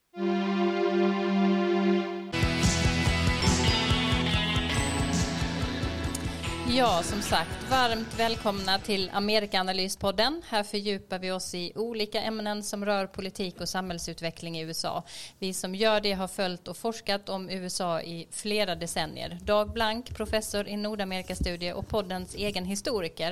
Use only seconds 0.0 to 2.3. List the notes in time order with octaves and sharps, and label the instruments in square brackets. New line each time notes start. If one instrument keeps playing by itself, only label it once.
[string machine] G3 F4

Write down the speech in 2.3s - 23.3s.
Ja, som sagt, varmt välkomna till Amerikaanalyspodden. Här fördjupar vi oss i olika ämnen som rör politik och samhällsutveckling i USA. Vi som gör det har följt och forskat om USA i flera decennier. Dag Blank, professor i Nordamerikastudier och poddens egen historiker.